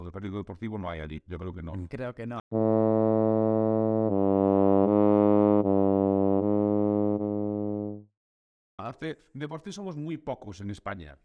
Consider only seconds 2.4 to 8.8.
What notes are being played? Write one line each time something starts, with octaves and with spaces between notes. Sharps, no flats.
A2
G2
G#2
G2
G#2
G#2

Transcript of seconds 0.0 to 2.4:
El periódico deportivo no hay allí. Yo creo que no. Creo que no.